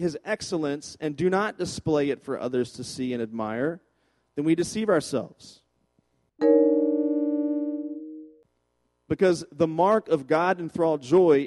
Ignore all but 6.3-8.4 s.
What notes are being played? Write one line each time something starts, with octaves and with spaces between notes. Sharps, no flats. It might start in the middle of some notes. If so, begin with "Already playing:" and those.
D4 D#4 A#4 C#5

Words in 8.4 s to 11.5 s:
Because the mark of God enthralled joy